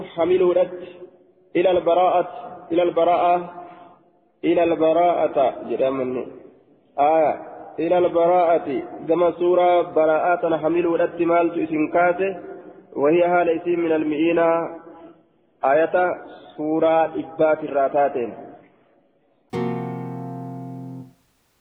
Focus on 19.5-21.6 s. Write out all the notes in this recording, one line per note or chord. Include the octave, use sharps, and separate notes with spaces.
C3 F3 A#3 F4 F#4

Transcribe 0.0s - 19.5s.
حملوا إلى البراءة إلى البراءة إلى البراءة جرامني آية إلى البراءة كما سورة براءة حملوا لت مالت سنكافي وهي هالة من المئين آية سورة إبات الراتاتين